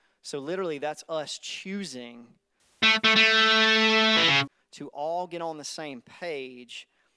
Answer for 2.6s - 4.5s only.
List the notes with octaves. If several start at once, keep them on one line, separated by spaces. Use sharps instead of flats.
A3
A3
A3
E3
C#3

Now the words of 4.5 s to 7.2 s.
to all get on the same page